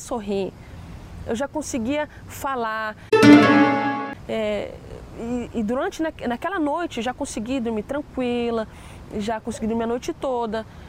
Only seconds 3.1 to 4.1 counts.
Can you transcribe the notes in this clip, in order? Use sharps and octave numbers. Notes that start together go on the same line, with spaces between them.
A4
D4
F5
C#4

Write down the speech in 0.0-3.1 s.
sorrir, eu já conseguia falar